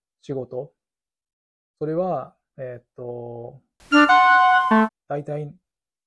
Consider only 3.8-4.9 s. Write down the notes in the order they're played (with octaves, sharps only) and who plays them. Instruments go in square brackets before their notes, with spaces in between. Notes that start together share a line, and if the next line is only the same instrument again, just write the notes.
[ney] D4 [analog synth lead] F6
[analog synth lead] F#5 [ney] C6
[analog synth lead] A3